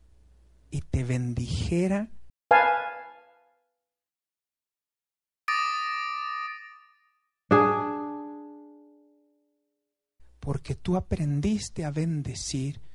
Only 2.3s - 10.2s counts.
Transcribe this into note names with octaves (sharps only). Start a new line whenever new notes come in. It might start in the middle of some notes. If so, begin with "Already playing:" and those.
B4 F5 G#5 A5
D6 D#6 A6 A#6 D7 D#7
D4 G#4